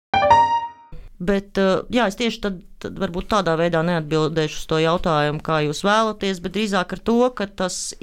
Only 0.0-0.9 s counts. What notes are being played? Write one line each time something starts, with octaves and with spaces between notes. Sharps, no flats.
G5
D5
A#5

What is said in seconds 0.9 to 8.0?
bet jā, es tieši tad tad varbūt tādā veidā neatbildēšu uz to jautājumu, kā jūs vēlaties, bet drīzāk ar to, ka tas,